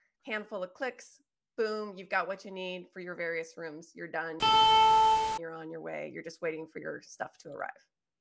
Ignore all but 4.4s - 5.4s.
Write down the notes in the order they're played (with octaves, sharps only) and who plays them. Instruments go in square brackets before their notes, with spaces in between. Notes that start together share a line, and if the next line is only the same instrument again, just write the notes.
[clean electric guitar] A4